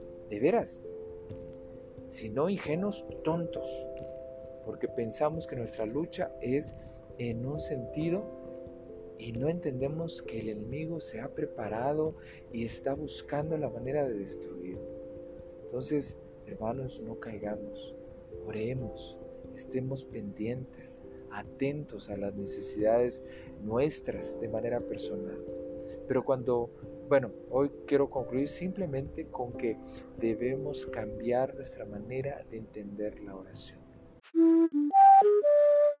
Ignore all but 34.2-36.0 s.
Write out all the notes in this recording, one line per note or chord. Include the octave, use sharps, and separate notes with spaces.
E4
D4
G5
G#4
D5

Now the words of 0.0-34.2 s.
de veras, si no ingenuos, tontos. Porque pensamos que nuestra lucha es en un sentido y no entendemos que el enemigo se ha preparado y está buscando la manera de destruir. Entonces, hermanos, no caigamos, oremos, estemos pendientes, atentos a las necesidades nuestras de manera personal. Pero cuando, bueno, hoy quiero concluir simplemente con que debemos cambiar nuestra manera de entender la oración.